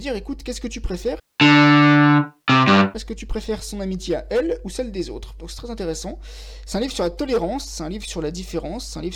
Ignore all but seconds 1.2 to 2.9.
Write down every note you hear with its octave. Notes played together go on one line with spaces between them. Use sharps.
D3
C3
G2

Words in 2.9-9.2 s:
Est-ce que tu préfères son amitié à elle ou celle des autres? Donc c'est très intéressant. C'est un livre sur la tolérance, c'est un livre sur la différence, c'est un livre